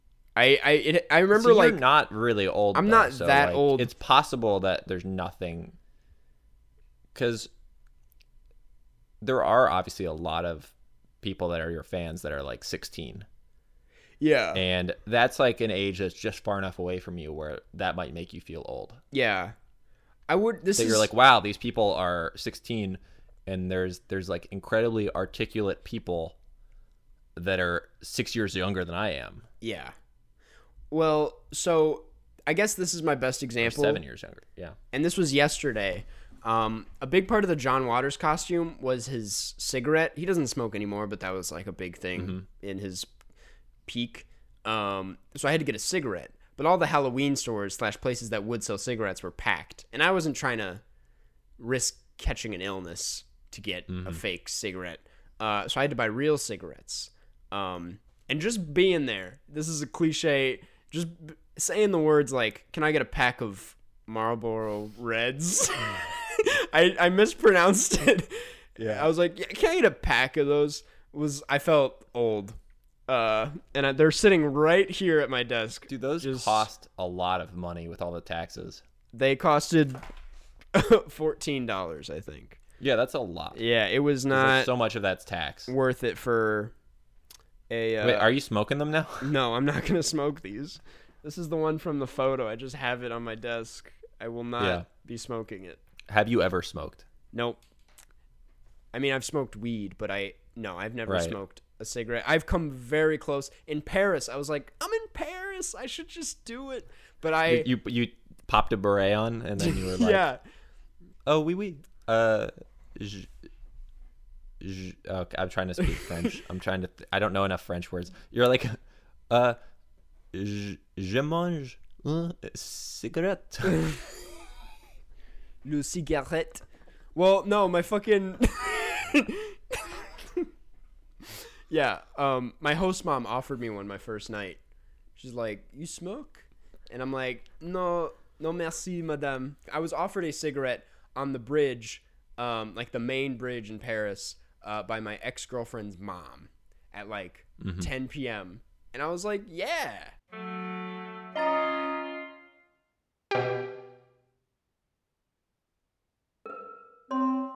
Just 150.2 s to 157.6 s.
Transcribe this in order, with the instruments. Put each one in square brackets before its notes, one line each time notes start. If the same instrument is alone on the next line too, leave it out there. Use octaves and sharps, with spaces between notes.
[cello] F#3 [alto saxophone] A3
[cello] C#4 [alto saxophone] F4 [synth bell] D#5 A#5 A6 [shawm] D#6
[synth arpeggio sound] B2 G4
[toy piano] A#4 B4
[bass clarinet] C4 [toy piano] C#5 C6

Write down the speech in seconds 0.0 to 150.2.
I I it, I remember So like you're not really old. I'm though, not so, that like, old. It's possible that there's nothing, because there are obviously a lot of people that are your fans that are like 16, yeah and that's like an age that's just far enough away from you where that might make you feel old. yeah. I would. This that is you're like, wow, these people are 16, and there's there's like incredibly articulate people that are six years younger than I am, Yeah. Well, so I guess this is my best or example. seven years younger. Yeah, And this was yesterday. Um, a big part of the John Waters costume was his cigarette. He doesn't smoke anymore, but that was like a big thing Mm-hmm. in his peak. Um, so I had to get a cigarette. But all the Halloween stores slash places that would sell cigarettes were packed, and I wasn't trying to risk catching an illness to get Mm-hmm. a fake cigarette. Uh, so I had to buy real cigarettes. Um, and just being there, this is a cliche. Just b- saying the words like, "Can I get a pack of Marlboro Reds?" I I mispronounced it. Yeah, I was like, yeah, "Can I get a pack of those?" Was I felt old. Uh, and I, they're sitting right here at my desk. dude, those Just- cost a lot of money with all the taxes. They costed fourteen dollars, I think. Yeah, that's a lot. Yeah, it was not so much of that's tax. worth it for a. Uh, Wait, are you smoking them now? no, I'm not gonna smoke these. This is the one from the photo. I just have it on my desk. I will not Yeah. be smoking it. Have you ever smoked? Nope. I mean, I've smoked weed, but I no, I've never Right. smoked a cigarette. I've come very close in Paris. I was like, I'm in Paris. I should just do it. But I, You you popped a beret on and then you were like, yeah, oh oui oui. Uh, j- j- okay, I'm trying to speak French. I'm trying to. Th- I don't know enough French words. You're like, uh, j- je mange un cigarette. le cigarette. Well, no, my fucking. yeah, um, my host mom offered me one my first night. She's like, "You smoke?" And I'm like, "No, no, merci, madame." I was offered a cigarette on the bridge, um, like the main bridge in Paris, uh, by my ex girlfriend's mom at like 10 p.m. And I was like, yeah.